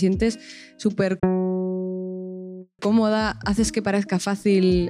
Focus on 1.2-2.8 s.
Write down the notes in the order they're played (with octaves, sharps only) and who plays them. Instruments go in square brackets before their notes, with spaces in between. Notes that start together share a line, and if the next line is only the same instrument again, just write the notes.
[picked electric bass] F#3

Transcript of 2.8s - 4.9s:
cómoda, haces que parezca fácil